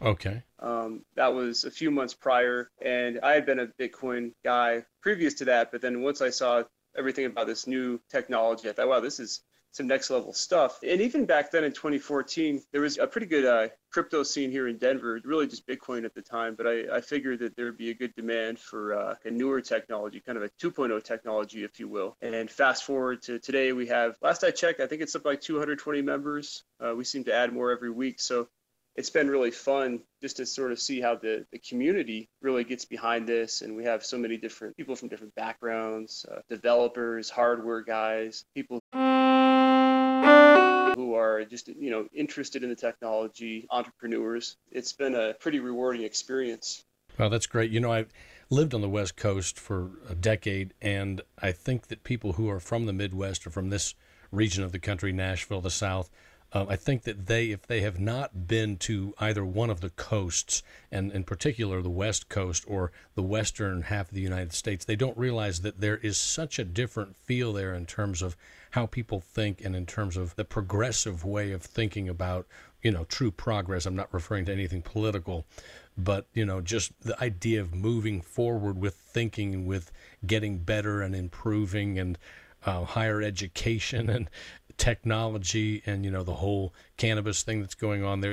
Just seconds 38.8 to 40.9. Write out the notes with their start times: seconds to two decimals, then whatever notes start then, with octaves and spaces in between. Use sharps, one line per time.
38.96 C4
40.23 D4
40.55 F#4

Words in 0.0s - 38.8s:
Okay. Um, that was a few months prior, and I had been a Bitcoin guy previous to that. But then once I saw everything about this new technology. I thought, wow, this is some next level stuff. And even back then in 2014, there was a pretty good uh, crypto scene here in Denver, really just Bitcoin at the time. But I, I figured that there would be a good demand for uh, a newer technology, kind of a 2.0 technology, if you will. And fast forward to today, we have, last I checked, I think it's something like 220 members. Uh, we seem to add more every week. So it's been really fun just to sort of see how the, the community really gets behind this. And we have so many different people from different backgrounds, uh, developers, hardware guys, people